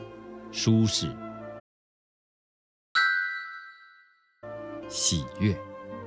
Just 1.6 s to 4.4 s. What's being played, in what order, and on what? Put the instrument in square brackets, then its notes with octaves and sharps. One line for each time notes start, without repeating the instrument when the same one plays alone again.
[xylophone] E6 F#6 G6 B6